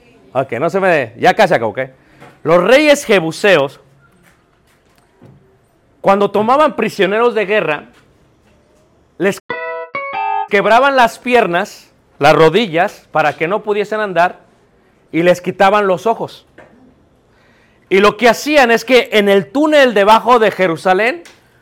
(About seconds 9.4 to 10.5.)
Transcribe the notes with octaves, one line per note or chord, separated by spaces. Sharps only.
B4 E5
C#5
G#4 G5 A5